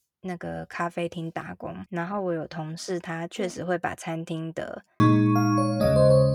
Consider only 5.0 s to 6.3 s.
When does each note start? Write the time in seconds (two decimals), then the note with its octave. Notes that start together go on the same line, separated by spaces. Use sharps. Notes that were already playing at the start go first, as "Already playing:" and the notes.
Already playing: A#2 G#3 D#4 C#6
5.36 F5
5.58 C#5
5.80 D#2 C#3 G#3 D#5
5.96 C5
6.10 C#5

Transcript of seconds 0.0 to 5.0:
那个咖啡厅打工，然后我有同事，他确实会把餐厅的